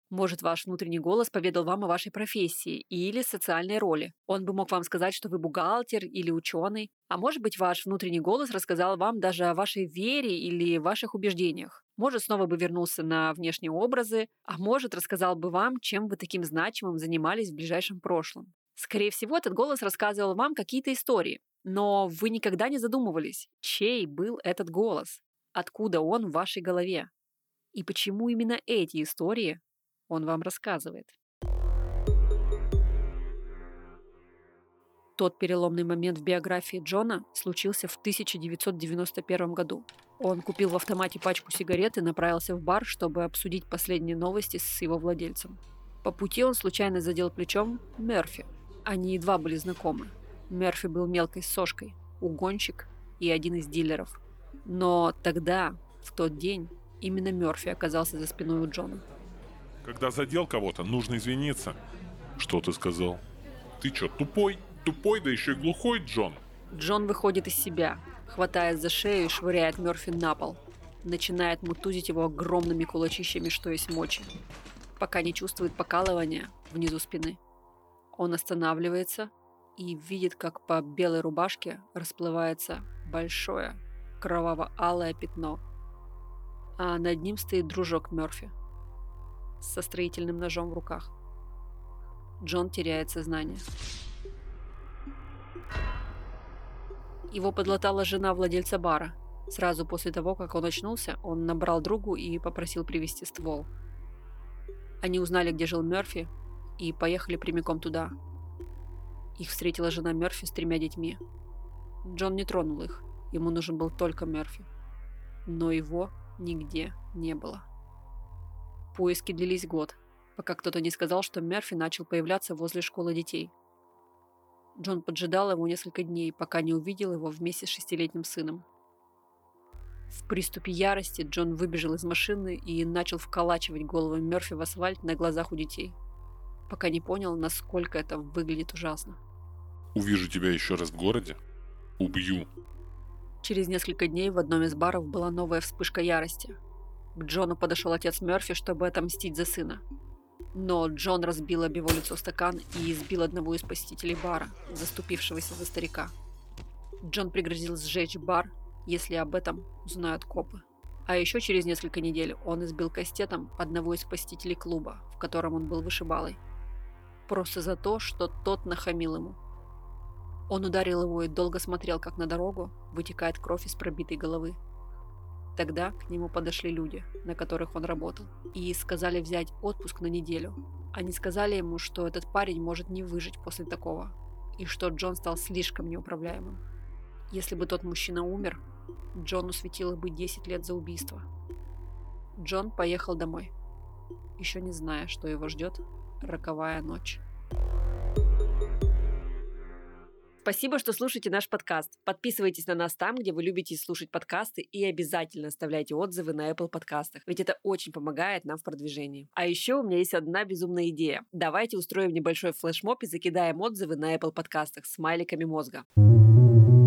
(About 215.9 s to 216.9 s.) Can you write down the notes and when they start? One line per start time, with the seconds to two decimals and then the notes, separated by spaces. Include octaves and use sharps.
215.97 G#2
216.09 A#2
216.16 A2
216.37 B2
216.47 A#2
216.57 A2
216.67 B2